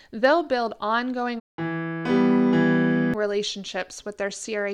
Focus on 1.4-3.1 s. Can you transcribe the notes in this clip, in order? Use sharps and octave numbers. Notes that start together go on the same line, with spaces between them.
E3
G3 B3
E3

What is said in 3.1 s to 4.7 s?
relationships with their CRA